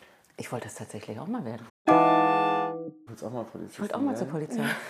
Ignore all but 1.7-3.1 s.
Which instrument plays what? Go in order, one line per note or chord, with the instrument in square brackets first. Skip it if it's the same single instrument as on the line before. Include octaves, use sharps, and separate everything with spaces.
[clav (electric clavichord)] E3 D#5 [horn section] G#3 A5 [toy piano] D#4 [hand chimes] F5 F#5 D6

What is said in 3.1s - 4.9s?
Ich auch mal Polizei. Ich wollte auch mal zur Polizei.